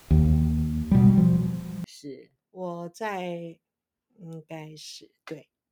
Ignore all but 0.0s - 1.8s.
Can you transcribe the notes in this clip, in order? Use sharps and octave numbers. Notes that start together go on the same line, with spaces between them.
D#2
B2 G3
F3